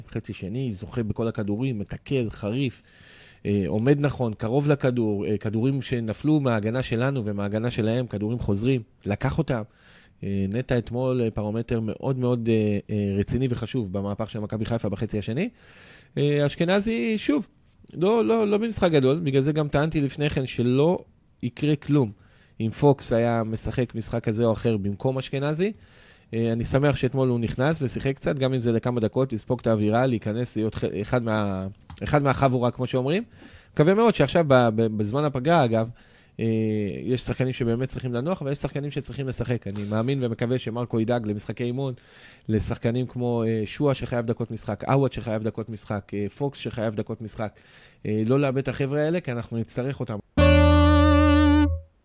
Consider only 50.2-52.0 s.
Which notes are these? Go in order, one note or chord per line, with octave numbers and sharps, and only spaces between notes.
E2 D4 C#5